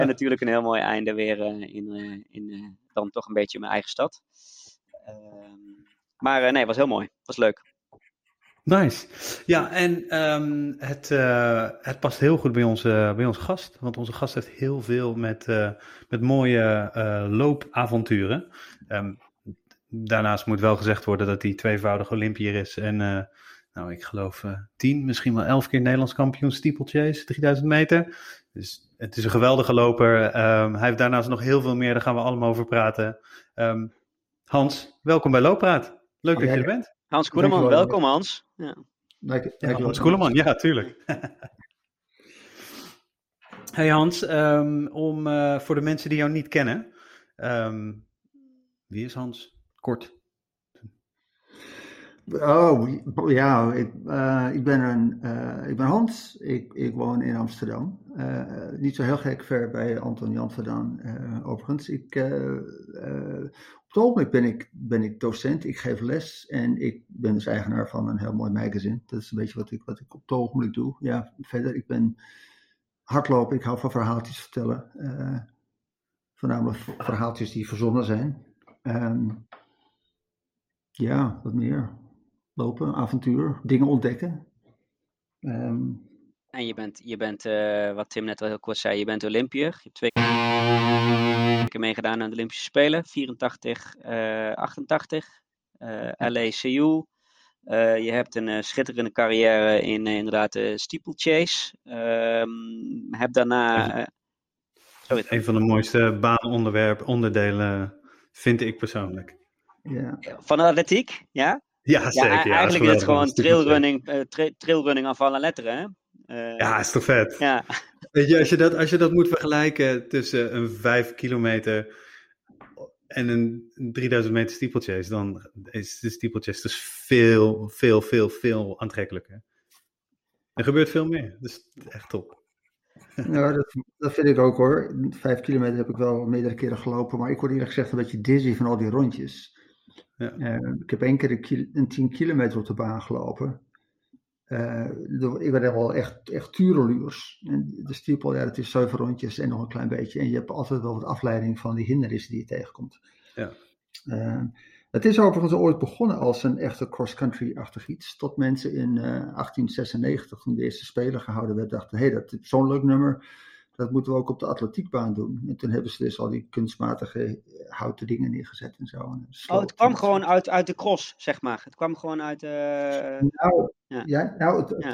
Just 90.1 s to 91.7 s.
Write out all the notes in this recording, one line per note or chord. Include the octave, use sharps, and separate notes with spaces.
A#2